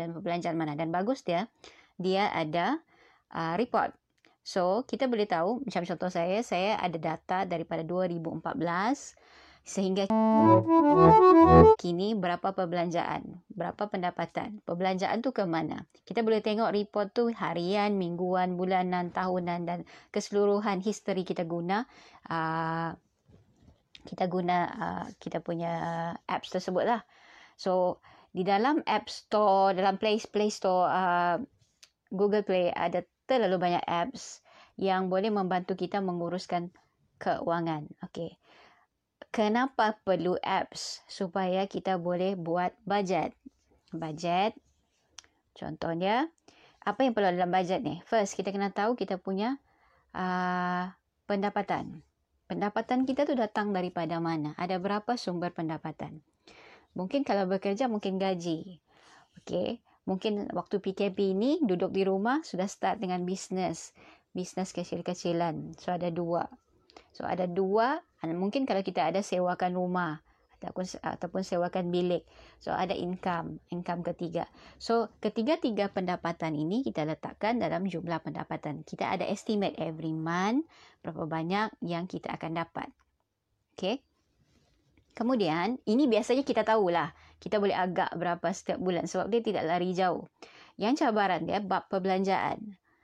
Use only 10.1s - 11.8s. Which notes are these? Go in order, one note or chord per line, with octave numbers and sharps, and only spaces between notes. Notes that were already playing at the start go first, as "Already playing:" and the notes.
Already playing: A3
D4
A2 F#3 E4
E4
D4
E2 E3 F#4
A4
F#4
E4
E2 E3 F#4
A4